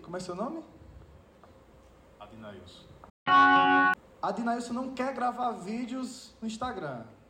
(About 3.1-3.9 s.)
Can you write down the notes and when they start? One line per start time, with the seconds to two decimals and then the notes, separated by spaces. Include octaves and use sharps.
3.28 C#4 F#4
3.56 F#3 C#4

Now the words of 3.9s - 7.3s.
Adinailson não quer gravar vídeos no Instagram.